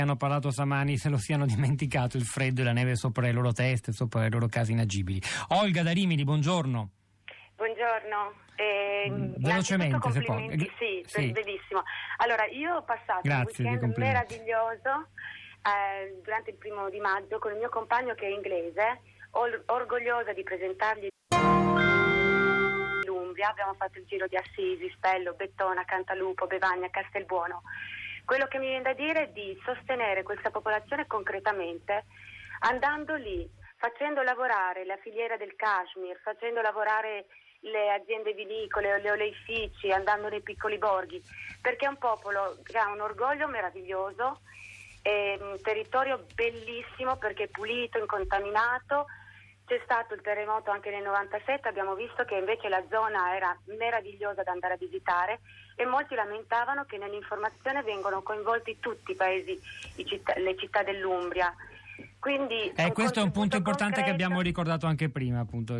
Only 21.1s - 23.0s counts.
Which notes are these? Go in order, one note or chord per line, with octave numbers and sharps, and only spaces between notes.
A#1 D#3 G3 F4
A1 F#3 G4 F6 G6 C7
C2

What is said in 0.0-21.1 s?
hanno parlato stamani se lo siano dimenticato il freddo e la neve sopra le loro teste, sopra le loro case inagibili. Olga da Rimini, buongiorno. Buongiorno. Eh, velocemente, se può. Sì, Sì. benissimo. Allora, io ho passato Grazie, un weekend meraviglioso eh, durante il primo di maggio con il mio compagno che è inglese, or- orgogliosa di presentargli